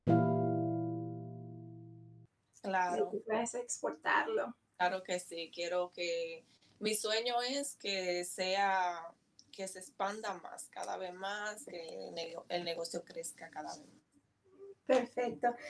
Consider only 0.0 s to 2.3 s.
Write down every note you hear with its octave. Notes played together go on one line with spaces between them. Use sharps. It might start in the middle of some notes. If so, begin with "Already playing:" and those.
A#2 E3 G3 E4 F5